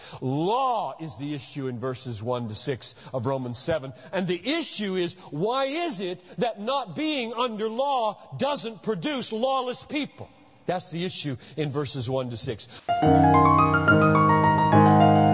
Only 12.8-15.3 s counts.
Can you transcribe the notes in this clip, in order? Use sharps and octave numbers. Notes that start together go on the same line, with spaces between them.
F5
F#2 D#3 F#5
F5
G#5
C6
C#6
D#6
F6
G#2 D#3 F6
D#6
C#6
A#5
A#5
A#5
G#2 D#3 G#5
F#5
F5
F#5